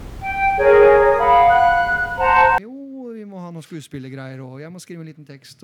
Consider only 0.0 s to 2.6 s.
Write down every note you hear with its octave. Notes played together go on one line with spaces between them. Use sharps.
G5
G#4 A#4 C#5
D#6
F5 F#5 B5
F#6
C5 F#5 A5 A#5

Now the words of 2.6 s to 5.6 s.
Jo, vi må ha noen skuespillergreier, og jeg må skrive en liten tekst.